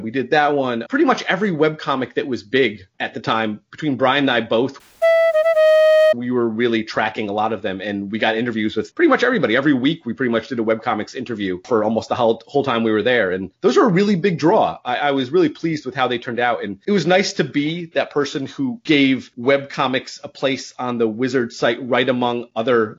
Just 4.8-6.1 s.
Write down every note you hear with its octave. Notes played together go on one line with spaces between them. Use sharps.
E5
D#5
E5
D#5